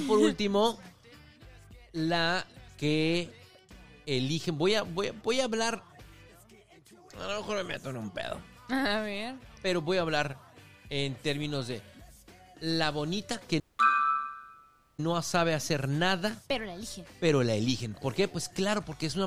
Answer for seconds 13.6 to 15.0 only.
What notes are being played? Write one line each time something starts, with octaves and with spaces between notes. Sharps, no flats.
D6 E6 F#6 G6 D#7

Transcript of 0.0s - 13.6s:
por último, la que eligen. Voy a, voy voy a hablar. A lo mejor me meto en un pedo. A ver. Pero voy a hablar en términos de la bonita que